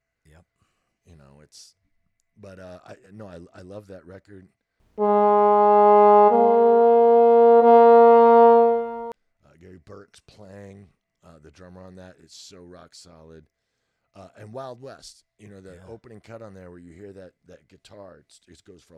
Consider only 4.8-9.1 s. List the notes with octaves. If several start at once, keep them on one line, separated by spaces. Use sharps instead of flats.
G#3
A#3
A#3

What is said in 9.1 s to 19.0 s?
Uh, Gary Burke's playing uh, the drummer on that. It's so rock solid. Uh, and Wild West, you know, the Yeah. opening cut on there where you hear that that guitar, it's, it goes for a